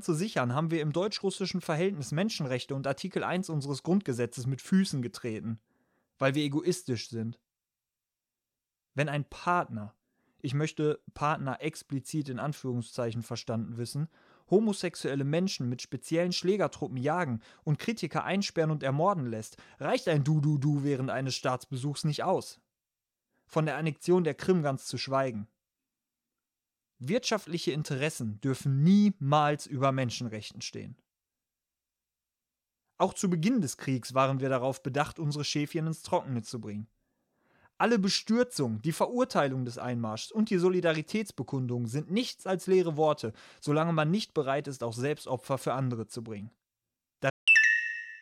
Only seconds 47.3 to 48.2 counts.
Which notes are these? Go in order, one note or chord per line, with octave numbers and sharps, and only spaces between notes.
E7
A6
A#6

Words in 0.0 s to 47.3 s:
zu sichern, haben wir im deutsch-russischen Verhältnis Menschenrechte und Artikel 1 unseres Grundgesetzes mit Füßen getreten, weil wir egoistisch sind. Wenn ein Partner, ich möchte Partner explizit in Anführungszeichen verstanden wissen, homosexuelle Menschen mit speziellen Schlägertruppen jagen und Kritiker einsperren und ermorden lässt, reicht ein Du-Du-Du während eines Staatsbesuchs nicht aus von der Annexion der Krim ganz zu schweigen. Wirtschaftliche Interessen dürfen niemals über Menschenrechten stehen. Auch zu Beginn des Kriegs waren wir darauf bedacht, unsere Schäfchen ins Trockene zu bringen. Alle Bestürzung, die Verurteilung des Einmarschs und die Solidaritätsbekundungen sind nichts als leere Worte, solange man nicht bereit ist, auch Selbstopfer für andere zu bringen. Da